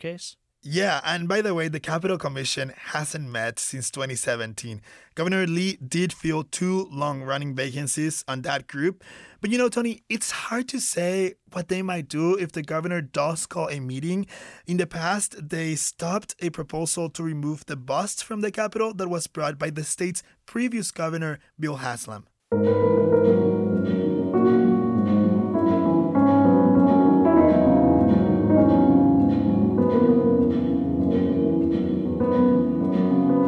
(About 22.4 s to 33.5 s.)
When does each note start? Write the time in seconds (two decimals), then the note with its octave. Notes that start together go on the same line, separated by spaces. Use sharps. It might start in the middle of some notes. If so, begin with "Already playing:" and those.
22.52 G#2 A#4
22.66 G#2 B4
22.82 E3 A#4
22.97 E3 B4
23.12 G#2 A#4
23.27 F#3
23.42 D#3
23.58 G#2
23.73 F#2
23.88 F#3
24.03 D#3
24.18 F#2
24.33 A#2 F#4
24.48 A#2
24.64 F#3
24.79 F#3
24.94 G#2
25.09 G#2
25.24 F#3
25.39 F#3
25.54 F#2 E4
25.69 F#2
25.85 E3
25.99 E3
26.15 G#2 C#4
26.30 G#2
26.44 F#3 B3
26.61 F#3
26.75 F#2 C#4
26.90 F#3
27.05 D#3
27.21 F#2 E4
27.36 E2 D#4
27.51 F#3
27.66 C#3
27.81 E2
27.96 G#2
28.11 F#3
28.27 D#3
28.41 G#2
28.50 D#4
28.57 E2 C#4
28.72 F#3
28.87 C#3
29.02 E2
29.17 G#2
29.33 G#2
29.48 F#3
29.62 F#3
29.78 F#2 B3
29.93 E3 A#3
30.08 C#3 B3
30.23 F#2
30.39 E2
30.54 E3
30.68 C#3
30.83 E2
30.99 F#2 A#3
31.13 F#2
31.29 E3
31.44 E3
31.59 E2
31.74 F#3
31.89 D#3
32.05 E2
32.20 F#2 B3
32.35 F#2
32.49 E3
32.65 E3
32.80 F#2
32.95 F#3
33.10 C#3
33.29 B3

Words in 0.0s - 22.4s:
case? Yeah, and by the way, the Capitol Commission hasn't met since 2017. Governor Lee did fill two long running vacancies on that group. But you know, Tony, it's hard to say what they might do if the governor does call a meeting. In the past, they stopped a proposal to remove the bust from the Capitol that was brought by the state's previous governor, Bill Haslam.